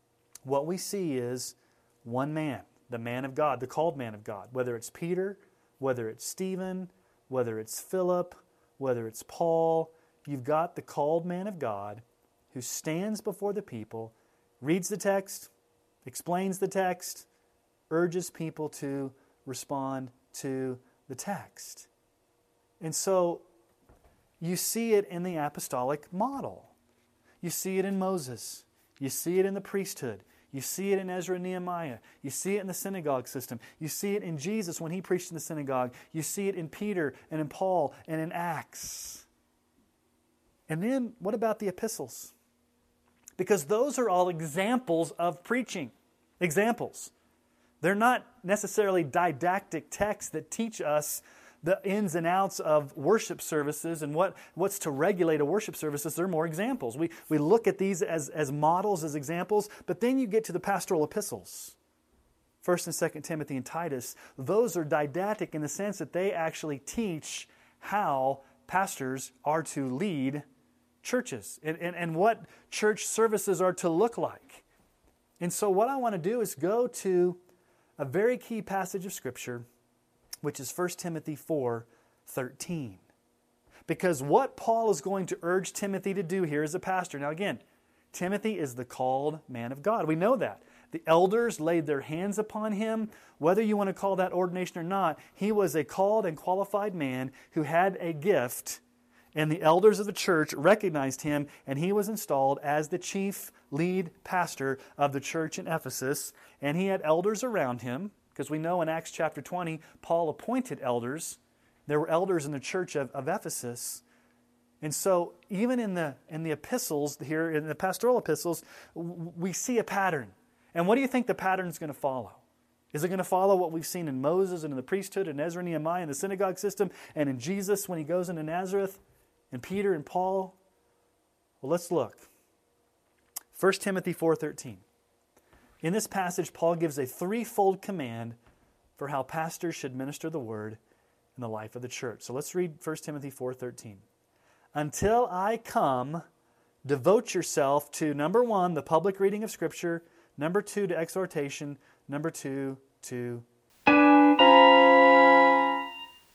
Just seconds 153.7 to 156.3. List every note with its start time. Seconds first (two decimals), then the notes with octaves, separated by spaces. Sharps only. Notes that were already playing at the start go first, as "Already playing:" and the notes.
153.87 D4 B4 G#5
154.39 F3 C#4 A#5 B5